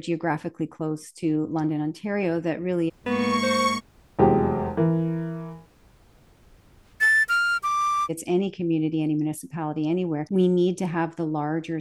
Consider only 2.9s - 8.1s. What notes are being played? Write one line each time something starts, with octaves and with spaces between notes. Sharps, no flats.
G#2 A#3 B3 C#6
C5
F1 E2 F#3 G#3 G4
E3 A#4
A6
F6
D6